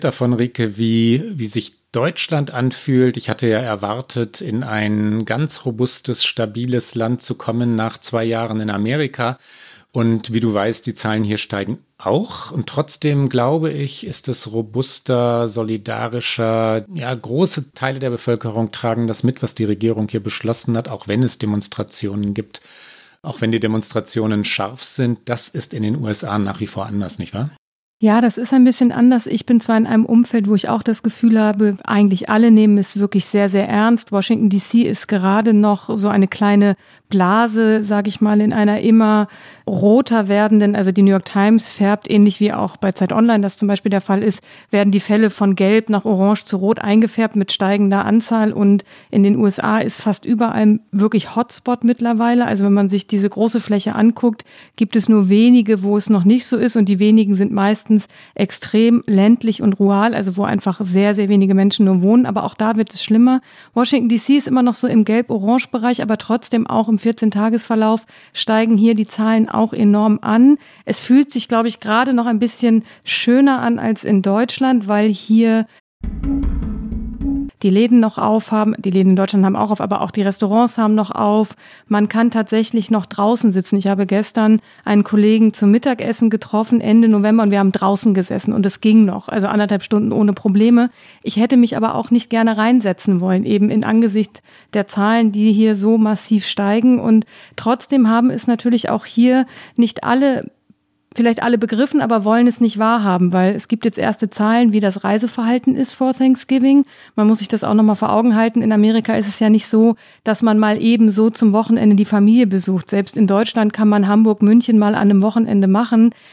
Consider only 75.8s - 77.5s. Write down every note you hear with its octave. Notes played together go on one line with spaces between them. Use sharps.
B3
C#4
B3
A3
B3
C#4